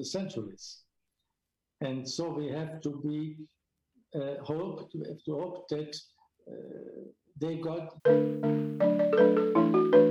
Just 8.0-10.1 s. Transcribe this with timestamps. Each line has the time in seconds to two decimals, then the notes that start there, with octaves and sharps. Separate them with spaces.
8.05 D3 A3 D4 B4
8.43 D3 A3 D4
8.80 F#3 A3 D4 D5
8.99 D5
9.13 A4
9.18 F#3 A3 D4 B4
9.37 A4
9.55 E3 A3 D4 E4
9.74 F#4
9.93 E3 A3 D4 B4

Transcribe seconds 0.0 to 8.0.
centuries. And so we have to be uh, hope, to to hope that uh, they got,